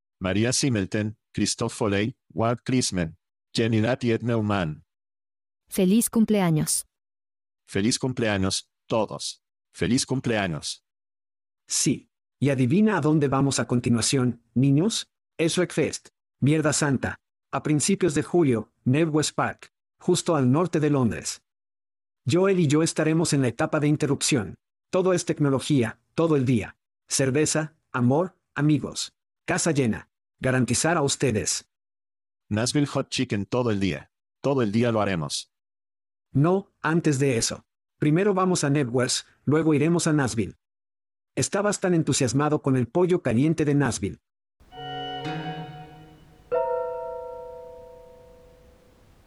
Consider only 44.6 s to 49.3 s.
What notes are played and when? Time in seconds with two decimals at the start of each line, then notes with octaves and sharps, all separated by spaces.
44.74 C#3 A#4 F#5
45.25 D#3 E3
46.52 B4 C5 E5 A#5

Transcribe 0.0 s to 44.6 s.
María Simelten, Christoph Foley, Walt Krisman, Jenny Nat y Ed Neumann. Feliz cumpleaños. Feliz cumpleaños, todos. Feliz cumpleaños. Sí. ¿Y adivina a dónde vamos a continuación, niños? Es Wreckfest. Mierda Santa. A principios de julio, West Park. Justo al norte de Londres. Joel y yo estaremos en la etapa de interrupción. Todo es tecnología, todo el día. Cerveza, amor, amigos. Casa llena. Garantizar a ustedes. Nashville Hot Chicken todo el día. Todo el día lo haremos. No, antes de eso. Primero vamos a Networks, luego iremos a Nashville. Estabas tan entusiasmado con el pollo caliente de Nashville.